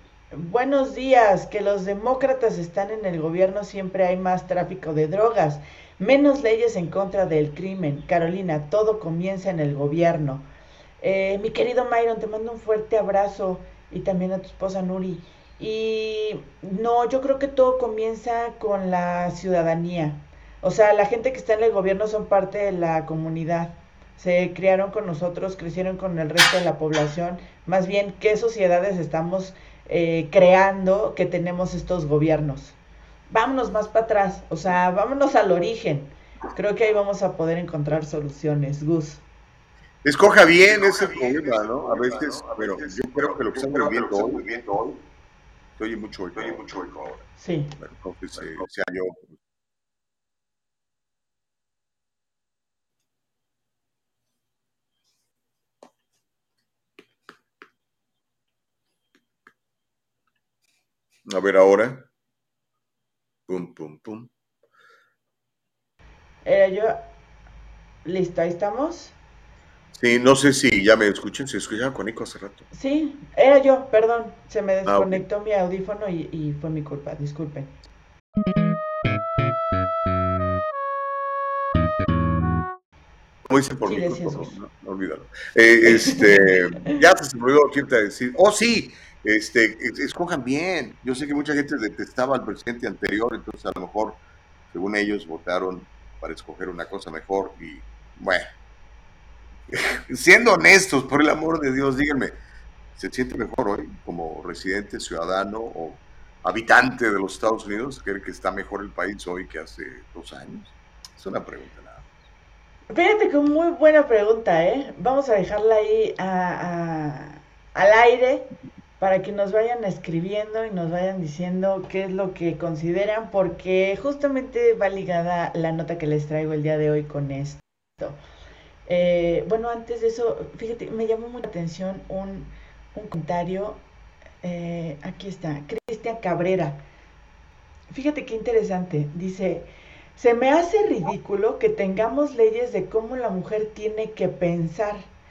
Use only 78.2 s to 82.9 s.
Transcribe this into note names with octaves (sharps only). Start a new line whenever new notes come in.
G#3 D#5
F#3
E3 G#3
G#2 B2 E5
A#2 C#3
F#2
F#2
D#5
C#5
E2 G#2 D#5
F#2
E2 G#2 C#5
F#4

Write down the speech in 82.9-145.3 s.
Como dice por Sí, mi culpa, no, olvídalo. Eh, este, ya se me olvidó decir. Oh, sí, este, es- escojan bien. Yo sé que mucha gente detestaba al presidente anterior, entonces a lo mejor, según ellos, votaron para escoger una cosa mejor y, bueno, siendo honestos, por el amor de Dios, díganme, ¿se siente mejor hoy como residente, ciudadano o habitante de los Estados Unidos? ¿Cree que está mejor el país hoy que hace dos años? Es una pregunta nada. Fíjate que muy buena pregunta, ¿eh? Vamos a dejarla ahí al aire para que nos vayan escribiendo y nos vayan diciendo qué es lo que consideran, porque justamente va ligada la nota que les traigo el día de hoy con esto. Eh, bueno, antes de eso, fíjate, me llamó mucha atención un, un comentario. eh, aquí está, Cristian Cabrera. Fíjate qué interesante. Dice, se me hace ridículo que tengamos leyes de cómo la mujer tiene que pensar.